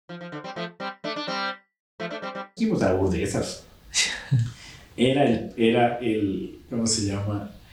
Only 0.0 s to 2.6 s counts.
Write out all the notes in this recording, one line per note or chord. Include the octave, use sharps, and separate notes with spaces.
F3
F3
D3
G3 C4
F3 A3
G3 C4
A3 D4
D4
G3 C4
F3 A3
A3 D4
G3 C4
G3 C4